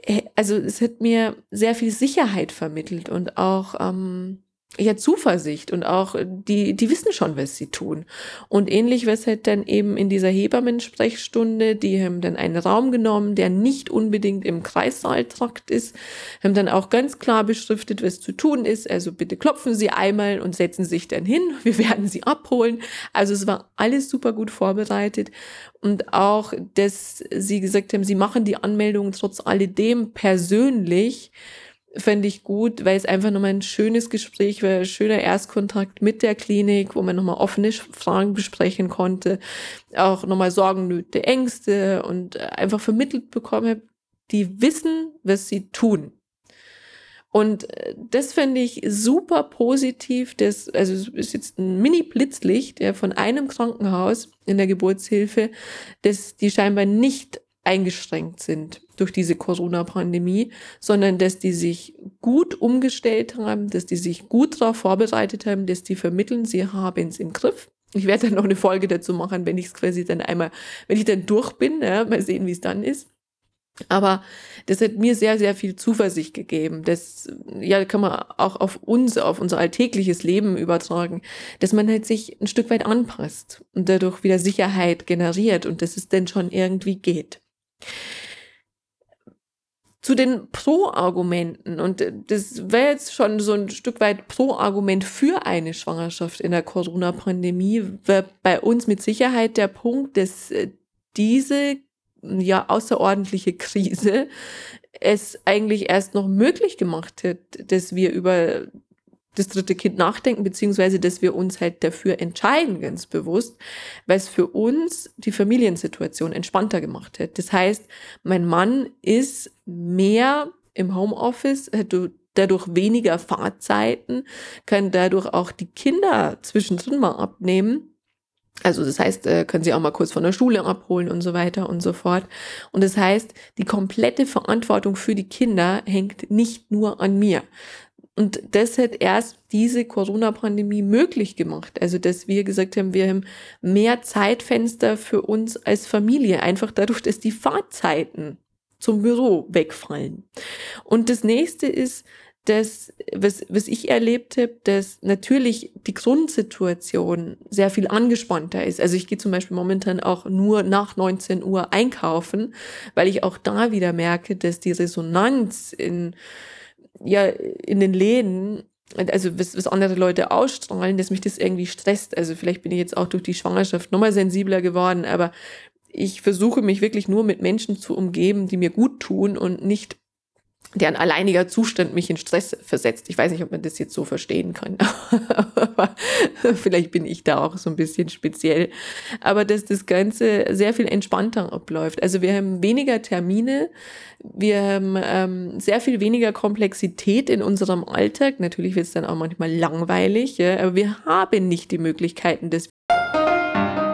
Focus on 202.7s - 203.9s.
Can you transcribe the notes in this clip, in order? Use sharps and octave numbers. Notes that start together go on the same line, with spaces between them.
F5
D#4
F4
G2
D#4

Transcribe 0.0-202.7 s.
also es hat mir sehr viel Sicherheit vermittelt und auch ähm, ja, Zuversicht und auch die, die wissen schon, was sie tun. Und ähnlich was halt dann eben in dieser Hebammensprechstunde, die haben dann einen Raum genommen, der nicht unbedingt im Kreissaaltrakt ist, haben dann auch ganz klar beschriftet, was zu tun ist. Also bitte klopfen Sie einmal und setzen sich dann hin. Wir werden Sie abholen. Also es war alles super gut vorbereitet. Und auch, dass Sie gesagt haben, Sie machen die Anmeldung trotz alledem persönlich fände ich gut, weil es einfach nochmal ein schönes Gespräch war, ein schöner Erstkontakt mit der Klinik, wo man nochmal offene Fragen besprechen konnte, auch nochmal Sorgen, Nöte, Ängste und einfach vermittelt bekommen die wissen, was sie tun. Und äh, das fände ich super positiv. Das, also es ist jetzt ein Mini-Blitzlicht ja, von einem Krankenhaus in der Geburtshilfe, dass die scheinbar nicht eingeschränkt sind durch diese Corona-Pandemie, sondern dass die sich gut umgestellt haben, dass die sich gut darauf vorbereitet haben, dass die vermitteln, sie haben es im Griff. Ich werde dann noch eine Folge dazu machen, wenn ich es quasi dann einmal, wenn ich dann durch bin, ja, mal sehen, wie es dann ist. Aber das hat mir sehr, sehr viel Zuversicht gegeben. Das ja, kann man auch auf uns, auf unser alltägliches Leben übertragen, dass man halt sich ein Stück weit anpasst und dadurch wieder Sicherheit generiert und dass es denn schon irgendwie geht zu den Pro-Argumenten. Und das wäre jetzt schon so ein Stück weit Pro-Argument für eine Schwangerschaft in der Corona-Pandemie, wäre bei uns mit Sicherheit der Punkt, dass äh, diese ja außerordentliche Krise es eigentlich erst noch möglich gemacht hat, dass wir über das dritte Kind nachdenken, beziehungsweise dass wir uns halt dafür entscheiden, ganz bewusst, weil es für uns die Familiensituation entspannter gemacht hat. Das heißt, mein Mann ist mehr im Homeoffice, hat dadurch weniger Fahrzeiten, kann dadurch auch die Kinder zwischendrin mal abnehmen. Also das heißt, äh, können sie auch mal kurz von der Schule abholen und so weiter und so fort. Und das heißt, die komplette Verantwortung für die Kinder hängt nicht nur an mir, und das hat erst diese Corona-Pandemie möglich gemacht. Also, dass wir gesagt haben, wir haben mehr Zeitfenster für uns als Familie, einfach dadurch, dass die Fahrzeiten zum Büro wegfallen. Und das nächste ist, dass, was, was ich erlebt habe, dass natürlich die Grundsituation sehr viel angespannter ist. Also ich gehe zum Beispiel momentan auch nur nach 19 Uhr einkaufen, weil ich auch da wieder merke, dass die Resonanz in, ja, in den Läden also was, was andere Leute ausstrahlen, dass mich das irgendwie stresst. Also vielleicht bin ich jetzt auch durch die Schwangerschaft nochmal sensibler geworden, aber ich versuche mich wirklich nur mit Menschen zu umgeben, die mir gut tun und nicht deren alleiniger Zustand mich in Stress versetzt. Ich weiß nicht, ob man das jetzt so verstehen kann. Aber vielleicht bin ich da auch so ein bisschen speziell. Aber dass das Ganze sehr viel entspannter abläuft. Also wir haben weniger Termine, wir haben ähm, sehr viel weniger Komplexität in unserem Alltag. Natürlich wird es dann auch manchmal langweilig, ja, aber wir haben nicht die Möglichkeiten, dass